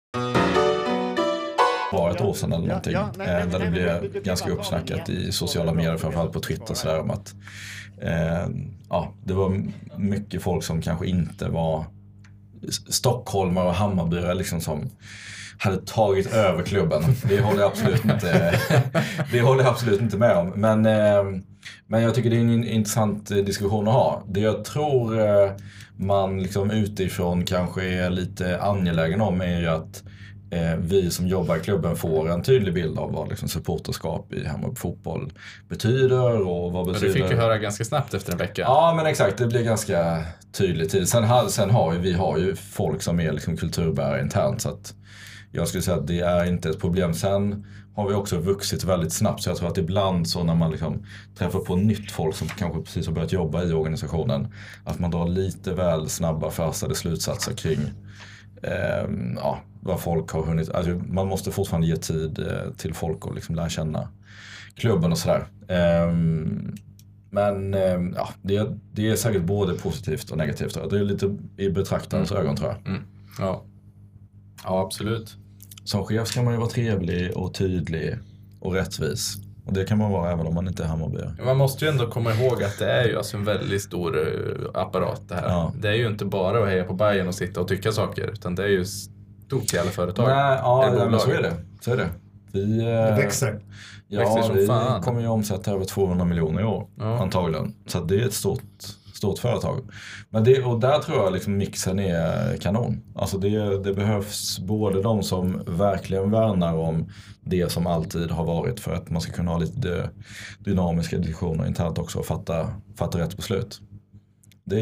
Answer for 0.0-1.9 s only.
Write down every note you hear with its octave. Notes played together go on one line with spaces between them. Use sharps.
B2
B1 E2 C#3 F#3
F#4 A4 D5 D#6
F#3 B3
E4 D5
B4 C#5 F#5 A5 B5 C6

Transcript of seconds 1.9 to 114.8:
vara ett år sedan eller någonting. Eh, där det blev ganska uppsnackat i sociala medier, framförallt på Twitter sådär om att eh, ja, det var mycket folk som kanske inte var stockholmare och Hammarbyare liksom som hade tagit över klubben. Det håller jag absolut inte, det håller jag absolut inte med om. Men, eh, men jag tycker det är en intressant diskussion att ha. Det jag tror eh, man liksom utifrån kanske är lite angelägen om är ju att eh, vi som jobbar i klubben får en tydlig bild av vad liksom supporterskap i Hammarby fotboll betyder och vad betyder... Men du fick ju höra ganska snabbt efter en vecka. Ja men exakt, det blir ganska tydligt. Sen, sen har ju, vi har ju folk som är liksom kulturbärare internt så att jag skulle säga att det är inte ett problem. Sen har vi också vuxit väldigt snabbt så jag tror att ibland så när man liksom träffar på nytt folk som kanske precis har börjat jobba i organisationen att man drar lite väl snabba förhastade slutsatser kring eh, ja, vad folk har hunnit. Alltså, man måste fortfarande ge tid eh, till folk och liksom lära känna klubben och sådär. Eh, men eh, ja, det, det är säkert både positivt och negativt. Det är lite i betraktarens Mm. ögon tror jag. Ja. Ja, absolut. Som chef ska man ju vara trevlig och tydlig och rättvis. Och det kan man vara även om man inte är Hammarbyare. Man måste ju ändå komma ihåg att det är ju alltså en väldigt stor eh, apparat det här. Ja. Det är ju inte bara att heja på Bayern och sitta och tycka saker, utan det är ju stort i alla företag. Nej, ja, nej, men så är det. Så är det. Vi, Det eh, växer. Ja, växer som vi fan. kommer ju omsätta över 200 miljoner i år Ja. antagligen. Så det är ett stort, stort företag. Men det, och där tror jag liksom mixen är kanon. Alltså det, det behövs både de som verkligen värnar om det som alltid har varit för att man ska kunna ha lite dynamiska diskussioner internt också och fatta, fatta rätt beslut. Det